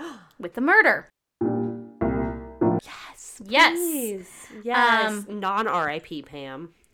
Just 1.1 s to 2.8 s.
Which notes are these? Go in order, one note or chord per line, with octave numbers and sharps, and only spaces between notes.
A#2 G3 D4
C2 A#2 G3
A2 F3 A#3 D4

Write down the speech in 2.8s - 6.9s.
Yes. Yes. Please. Yes. Um, Non RIP Pam.